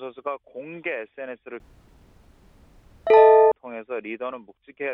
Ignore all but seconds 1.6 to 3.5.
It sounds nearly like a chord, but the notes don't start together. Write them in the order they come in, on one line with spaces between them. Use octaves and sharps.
E5 A4 A5 D#5